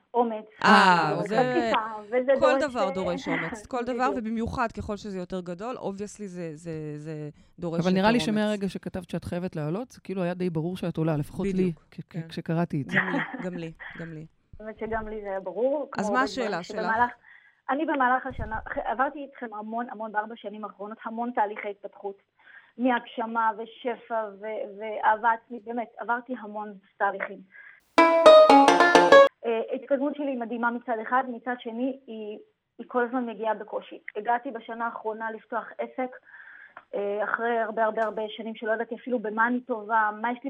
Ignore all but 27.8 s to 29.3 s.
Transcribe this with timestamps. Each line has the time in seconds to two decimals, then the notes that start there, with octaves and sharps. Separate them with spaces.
27.98 E4
28.26 D#5
28.49 C#4
28.68 F3
28.80 F4
28.95 F3
29.12 C#5